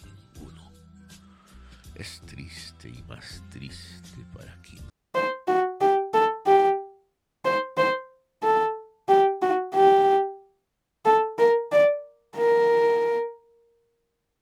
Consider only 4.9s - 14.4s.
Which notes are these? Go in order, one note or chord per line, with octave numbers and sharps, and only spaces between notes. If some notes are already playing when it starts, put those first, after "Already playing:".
C5
F#4
G4
A4
G4
C5
C5
A4
G4
F#4
G4
A4
A#4
D5
A#4